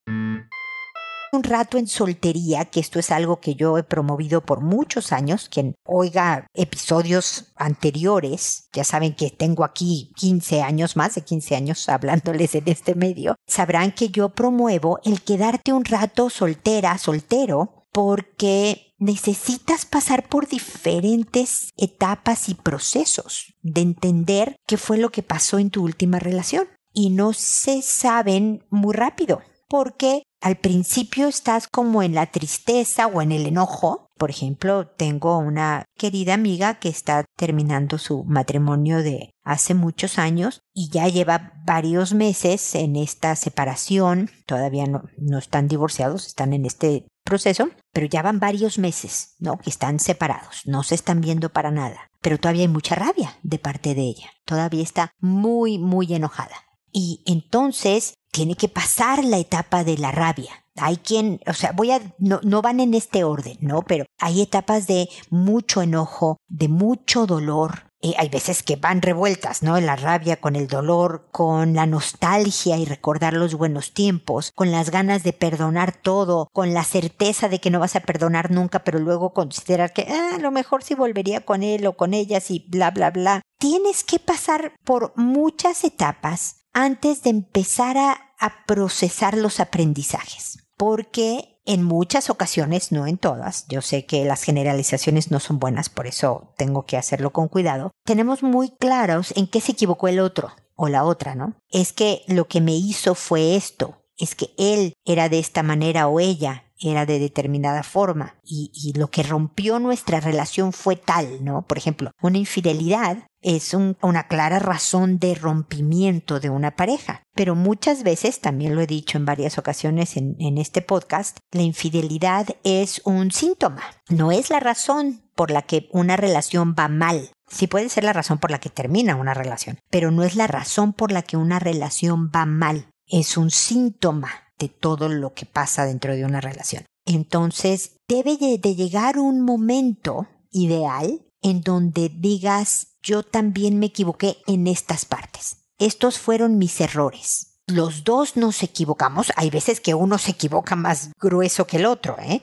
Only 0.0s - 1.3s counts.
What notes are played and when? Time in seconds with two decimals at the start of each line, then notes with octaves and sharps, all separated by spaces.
0.07 A2
0.52 C6
0.95 E5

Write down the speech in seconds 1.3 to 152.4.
un rato en soltería, que esto es algo que yo he promovido por muchos años, quien oiga episodios anteriores, ya saben que tengo aquí 15 años, más de 15 años hablándoles en este medio, sabrán que yo promuevo el quedarte un rato soltera, soltero, porque necesitas pasar por diferentes etapas y procesos de entender qué fue lo que pasó en tu última relación. Y no se saben muy rápido, porque al principio estás como en la tristeza o en el enojo. Por ejemplo, tengo una querida amiga que está terminando su matrimonio de hace muchos años y ya lleva varios meses en esta separación. Todavía no, no están divorciados, están en este proceso, pero ya van varios meses, ¿no? Que están separados, no se están viendo para nada, pero todavía hay mucha rabia de parte de ella, todavía está muy, muy enojada. Y entonces tiene que pasar la etapa de la rabia. Hay quien, o sea, voy a, no, no van en este orden, ¿no? Pero hay etapas de mucho enojo, de mucho dolor, hay veces que van revueltas, ¿no? La rabia con el dolor, con la nostalgia y recordar los buenos tiempos, con las ganas de perdonar todo, con la certeza de que no vas a perdonar nunca, pero luego considerar que ah, a lo mejor sí volvería con él o con ellas y bla, bla, bla. Tienes que pasar por muchas etapas antes de empezar a procesar los aprendizajes. Porque en muchas ocasiones, no en todas, yo sé que las generalizaciones no son buenas, por eso tengo que hacerlo con cuidado, tenemos muy claros en qué se equivocó el otro o la otra, ¿no? Es que lo que me hizo fue esto, es que él era de esta manera o ella era de determinada forma y, lo que rompió nuestra relación fue tal, ¿no? Por ejemplo, una infidelidad es una clara razón de rompimiento de una pareja. Pero muchas veces, también lo he dicho en varias ocasiones en, en este podcast, la infidelidad es un síntoma, no es la razón por la que una relación va mal. Sí puede ser la razón por la que termina una relación, pero no es la razón por la que una relación va mal. Es un síntoma de todo lo que pasa dentro de una relación. Entonces, debe de llegar un momento ideal en donde digas, yo también me equivoqué en estas partes. Estos fueron mis errores. Los dos nos equivocamos. Hay veces que uno se equivoca más grueso que el otro, ¿eh?